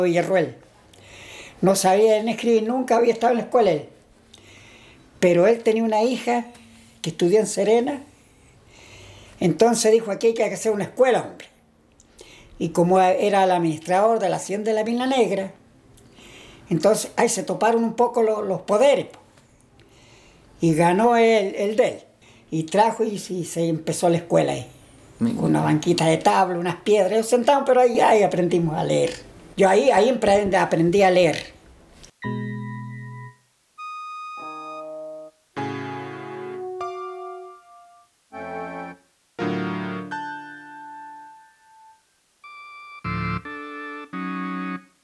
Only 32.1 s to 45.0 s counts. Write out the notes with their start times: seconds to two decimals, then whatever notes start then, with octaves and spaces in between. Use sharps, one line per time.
32.22 B2 G#3 B5 A#6 B6
33.78 D#6
34.37 D#3 D#5 G#5
35.56 A2 C#3 F#4 G#5
36.81 F5 D6
38.33 F2 A3 C#4 A4 G5
39.39 A2 D3 F#3 F4 A#4
40.11 A5 F#6 G6
42.44 D6
43.04 D2 A2 F3 C6 D6 E6
43.45 D4 A4
44.13 F#3 C#4 D#4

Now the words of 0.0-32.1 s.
Villarruel. No sabía ni escribir, nunca había estado en la escuela él. Pero él tenía una hija que estudió en Serena. Entonces dijo, aquí hay que hacer una escuela, hombre. Y como era el administrador de la hacienda de la Mina Negra, entonces ahí se toparon un poco lo- los poderes. po. Y ganó el, el de él. Y trajo y, y se empezó la escuela ahí. Una banquita de tabla, unas piedras. Ellos sentaban, pero ahí, ahí aprendimos a leer. Yo ahí, ahí aprendí a leer.